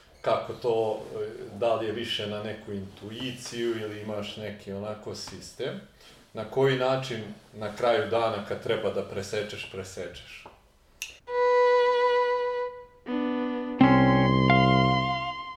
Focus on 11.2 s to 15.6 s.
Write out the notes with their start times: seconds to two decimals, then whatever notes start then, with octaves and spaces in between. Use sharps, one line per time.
11.32 B4
13.07 B3 D4
13.81 C2 C4 C#4 C6
14.50 F5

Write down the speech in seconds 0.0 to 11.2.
kako to, da li je više na neku intuiciju ili imaš neki onako sistem, na koji način na kraju dana kad treba da presečeš, presečeš?